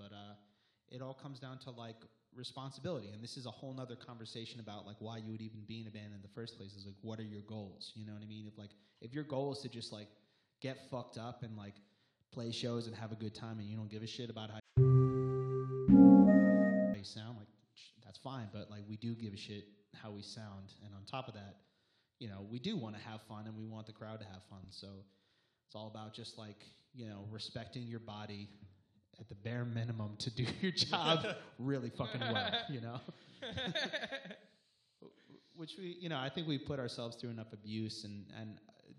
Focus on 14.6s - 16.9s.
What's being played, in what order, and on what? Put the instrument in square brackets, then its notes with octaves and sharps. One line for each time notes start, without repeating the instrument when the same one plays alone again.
[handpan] C3 [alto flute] G4
[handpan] G3 A#3 C4 [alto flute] C#4
[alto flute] D#5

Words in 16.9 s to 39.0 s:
you sound, like that's fine. But like we do give a shit how we sound, and on top of that, you know we do want to have fun, and we want the crowd to have fun. So it's all about just like, you know, respecting your body at the bare minimum to do your job really fucking well, you know? Which we, you know, I think we put ourselves through enough abuse and, and uh,